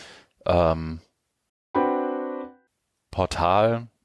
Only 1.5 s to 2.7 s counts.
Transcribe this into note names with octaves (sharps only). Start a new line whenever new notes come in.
C4 D4 F#4 B4 G5 B5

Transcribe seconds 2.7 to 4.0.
Portal,